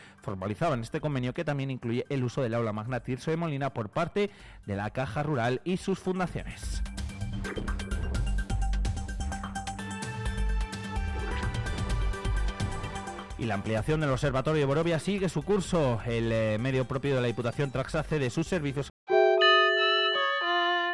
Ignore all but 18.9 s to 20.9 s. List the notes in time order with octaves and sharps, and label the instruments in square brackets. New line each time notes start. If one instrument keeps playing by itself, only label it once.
[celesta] F#4 G#4 E5 [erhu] G5
[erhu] D#6 [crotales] A6 F#7
[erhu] E6
[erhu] C#5 [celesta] D#6
[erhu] F4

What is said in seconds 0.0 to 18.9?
formalizaban este convenio que también incluye el uso del aula magna Tirso de Molina por parte de la Caja Rural y sus fundaciones. Y la ampliación del Observatorio de Borovia sigue su curso. El eh, medio propio de la Diputación Traxa cede sus servicios